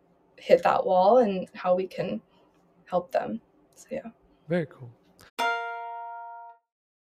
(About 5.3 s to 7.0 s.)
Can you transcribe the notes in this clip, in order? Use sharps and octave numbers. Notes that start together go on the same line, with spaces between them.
A#4 F5